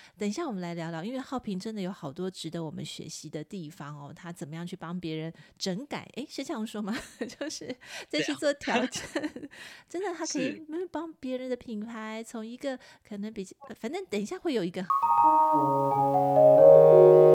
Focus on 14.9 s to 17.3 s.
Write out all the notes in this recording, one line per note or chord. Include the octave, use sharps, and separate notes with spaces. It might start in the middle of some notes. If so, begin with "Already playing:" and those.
Already playing: C#6 D#6
A#5
G#5
A#5
D#4
C#3
C#3 G#5
F#5
D#5
D#3 C#5
G#4
F#4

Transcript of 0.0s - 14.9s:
等一下我们来聊聊，因为浩平真的有好多值得我们学习的地方哦。他怎么样去帮别人整改？诶，是这样说吗？就是再去做调整。真的，他可以帮别人的品牌从一个可能比较，反正等一下会有一个。